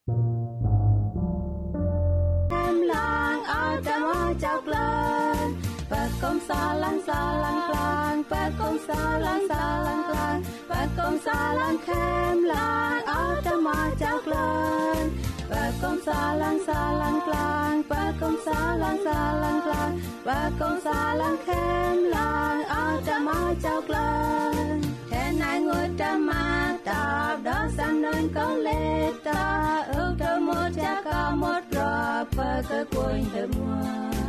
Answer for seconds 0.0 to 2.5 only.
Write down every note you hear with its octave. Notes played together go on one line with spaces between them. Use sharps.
A#2
A1 G#2
D1 F3 G3
F1 D4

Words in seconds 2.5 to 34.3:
มลางเอาแต่ว่าเจ้ากลอนปากกมสาลังสาลังกลางปากกมสาลังสาลังกลางปากกมสาลังแคมลางเอาแต่มาเจ้ากลอน đàm khơi sang ngô ba đàm khơi có mẹ lê chạy khơi ra có lên mang nhi ba con xa lăng khem lăng ở đàm ở chọc lên ba con xa lăng xa lăng lăng ba con xa lăng xa lăng lăng ba con xa lăng khem lăng ở đàm ở chọc lên ba con xa lăng xa lăng lăng ba con xa lăng xa lăng lăng ba con xa lăng khem lăng ở trăm ở chọc lên thế này ngồi trăm mà đạp đó sang nơi có lệ ta ước thơ một cha có một rò bơ cơ quên thơ mùa